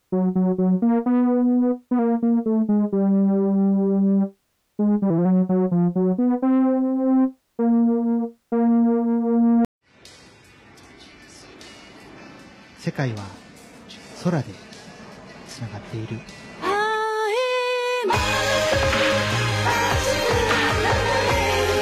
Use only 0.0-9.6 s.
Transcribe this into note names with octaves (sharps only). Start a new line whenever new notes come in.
F#3
F#3
F#3
A#3
B3
B3
A#3
A#3
A3
G#3
G3
G#3
G3
E3
F3
F#3
F#3
F3
F#3
B3
C4
A#3
A#3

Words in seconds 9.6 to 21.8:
世界は空でつながっている